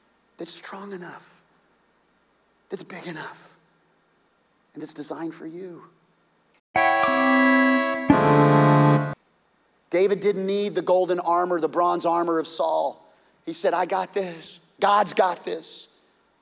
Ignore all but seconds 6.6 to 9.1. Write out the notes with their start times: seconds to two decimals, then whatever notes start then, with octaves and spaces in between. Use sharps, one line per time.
6.76 E4 C#5 E5 F#5 G5
7.03 C4 D6
8.10 D3 F3 G#3 A3 D4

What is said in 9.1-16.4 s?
David didn't need the golden armor, the bronze armor of Saul. He said, I got this. God's got this.